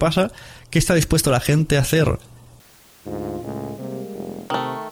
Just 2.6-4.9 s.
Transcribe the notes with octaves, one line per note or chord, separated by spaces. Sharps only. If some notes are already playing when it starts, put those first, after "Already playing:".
D2 G#2 F4
C#2 A2 G#3
C3 G3 G#3 A#3
F1
C3 D#3 A3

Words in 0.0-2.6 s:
pasa, qué está dispuesto la gente a hacer